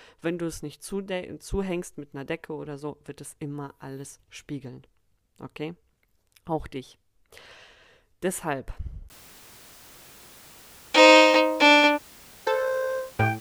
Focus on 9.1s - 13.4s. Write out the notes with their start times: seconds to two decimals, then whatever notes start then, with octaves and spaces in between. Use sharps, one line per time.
10.94 D#4 C5
11.60 D4
12.47 A4 C5
13.19 A2 G5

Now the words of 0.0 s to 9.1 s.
Wenn du es nicht zuhängst mit einer Decke oder so, wird es immer alles spiegeln. Okay? Auch dich. Deshalb,